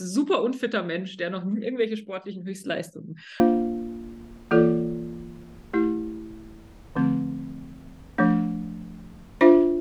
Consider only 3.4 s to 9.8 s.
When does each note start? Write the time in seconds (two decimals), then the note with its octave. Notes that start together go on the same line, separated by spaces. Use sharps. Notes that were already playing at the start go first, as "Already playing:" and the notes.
Already playing: A#3 D4 F4 C5 F5
4.51 E3 A#3 F4 A4 D5
5.73 A3 E4 G4
6.96 D3 F3 A3 C4
8.18 F3 A3 D4
9.41 D4 F4 C5 E5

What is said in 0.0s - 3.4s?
super unfitter Mensch, der noch nie irgendwelche sportlichen Höchstleistungen